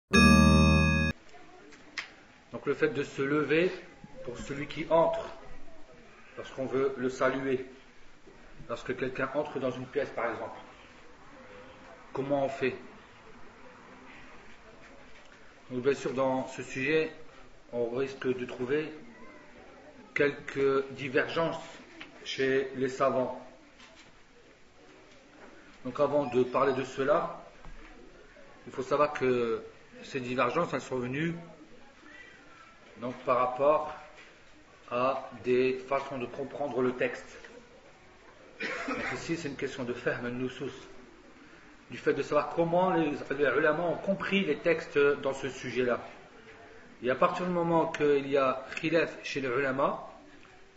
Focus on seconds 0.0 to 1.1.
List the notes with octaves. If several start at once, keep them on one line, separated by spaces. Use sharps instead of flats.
D#2 G3 A3 A#3 D6 G#6 D#7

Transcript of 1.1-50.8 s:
Donc le fait de se lever pour celui qui entre lorsqu'on veut le saluer. Lorsque quelqu'un entre dans une pièce par exemple. Comment on fait? Donc bien sûr, dans ce sujet, on risque de trouver quelques divergences chez les savants. Donc avant de parler de cela, il faut savoir que ces divergences sont venues par rapport à des façons de comprendre le texte. Donc ici, c'est une question de nous sous du fait de savoir comment les, les ulama ont compris les textes dans ce sujet-là. Et à partir du moment qu'il y a khilaf chez les ulama,